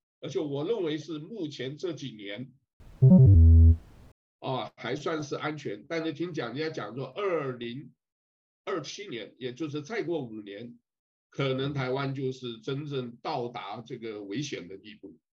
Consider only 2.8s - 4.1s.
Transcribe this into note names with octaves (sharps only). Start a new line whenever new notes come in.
C3
F#3
C3
G2
E2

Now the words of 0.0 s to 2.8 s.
而且我认为是目前这几年